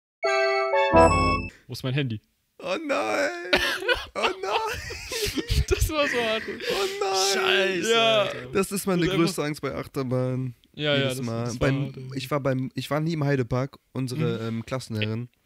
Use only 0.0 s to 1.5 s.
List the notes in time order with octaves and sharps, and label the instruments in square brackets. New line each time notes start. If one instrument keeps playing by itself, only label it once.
[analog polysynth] G4 E5 C#7
C#5 A5
[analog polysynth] G#1 F2 E7 [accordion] B3 E4
[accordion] C#6